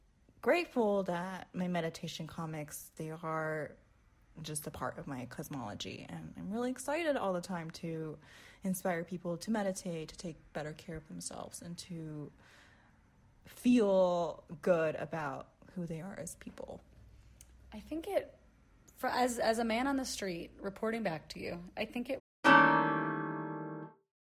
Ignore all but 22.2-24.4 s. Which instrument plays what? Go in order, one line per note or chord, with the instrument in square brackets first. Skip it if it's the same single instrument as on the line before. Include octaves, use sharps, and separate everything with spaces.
[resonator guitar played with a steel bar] D#3 E3 G3 A3 A#3 C#4